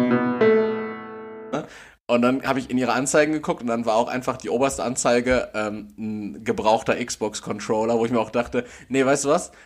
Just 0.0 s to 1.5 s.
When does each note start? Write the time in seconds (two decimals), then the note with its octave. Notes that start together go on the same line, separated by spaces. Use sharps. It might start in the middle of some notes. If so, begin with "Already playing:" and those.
Already playing: B2
0.11 B2
0.41 A3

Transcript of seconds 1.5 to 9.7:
ne? Und dann habe ich in ihre Anzeigen geguckt und dann war auch einfach die oberste Anzeige ähm, ein gebrauchter Xbox-Controller, wo ich mir auch dachte, nee, weißt du was?